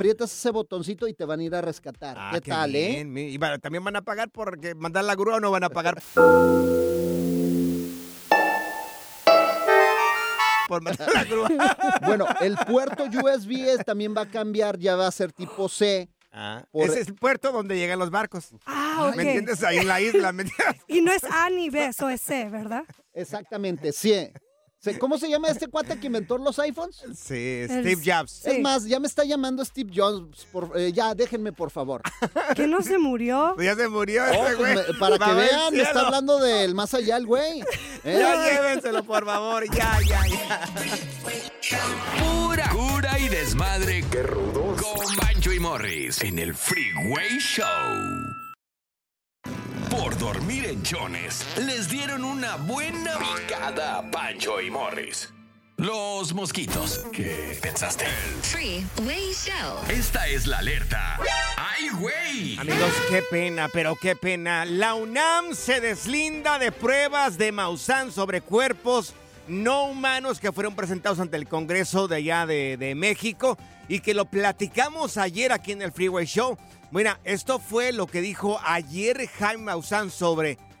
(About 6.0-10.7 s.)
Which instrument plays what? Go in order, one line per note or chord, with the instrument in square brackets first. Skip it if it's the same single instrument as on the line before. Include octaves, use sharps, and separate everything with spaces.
[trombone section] F2 [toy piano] D#4 A#4 B4
[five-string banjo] A5
E5
[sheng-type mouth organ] G4 A4 D#5
A5 C6 D#6
A#5 D6
F6
A5 B5 C#6 E6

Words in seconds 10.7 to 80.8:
por mandar la grúa. Bueno, el puerto USB es- también va a cambiar, ya va a ser tipo C. Ah, Por- Ese es el puerto donde llegan los barcos. Ah, ok. ¿Me entiendes? Ahí en la isla. ¿me entiendes? Y no es A ni B, eso es C, ¿verdad? Exactamente, C. Se- ¿Cómo se llama este cuate que inventó los iPhones? Sí, El- Steve Jobs. Sí. Es más, ya me está llamando Steve Jobs. por- eh, ya, déjenme, por favor. ¿Que no se murió? Pues ya se murió Oh, ese pues güey. para que Va vean, me está hablando del más allá el güey. ¿Eh? Ya llévenselo, por favor. Ya, ya, ya. Pura cura y desmadre. Qué rudos. Con Bancho y Morris en el Freeway Show. Por dormir en chones, les dieron una buena picada a Pancho y Morris. Los mosquitos. ¿Qué pensaste? Freeway Show. Esta es la alerta. ¡Ay, güey! Amigos, qué pena, pero qué pena. La UNAM se deslinda de pruebas de Maussan sobre cuerpos no humanos que fueron presentados ante el Congreso de allá de, de México y que lo platicamos ayer aquí en el Freeway Show. Mira, esto fue lo que dijo ayer Jaime Maussan sobre